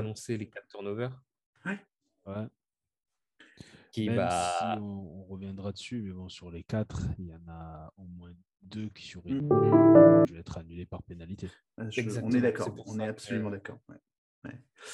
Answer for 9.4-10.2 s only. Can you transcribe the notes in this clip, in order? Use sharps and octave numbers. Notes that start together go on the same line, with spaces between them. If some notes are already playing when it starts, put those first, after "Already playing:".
Already playing: D3
A2 G4
A3 E4
E3 D4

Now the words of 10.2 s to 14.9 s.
dû être annulés par pénalité. Euh, je- on Exactement, est c'est d'accord, pour on ça est que- absolument d'accord. ouais. Ouais.